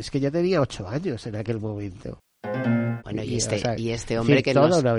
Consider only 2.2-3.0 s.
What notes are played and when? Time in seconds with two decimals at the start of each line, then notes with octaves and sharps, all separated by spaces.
2.44 G#2
2.54 C3
2.64 A#2